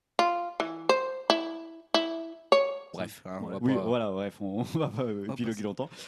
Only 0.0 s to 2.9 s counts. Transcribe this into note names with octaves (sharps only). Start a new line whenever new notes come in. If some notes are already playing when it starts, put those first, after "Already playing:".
F4
E3
C5
E4
E4
C#5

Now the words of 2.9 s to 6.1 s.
bref. hein, on Ouais. va Oui, pas- voilà, bref, on, on va pas épiloguer longtemps.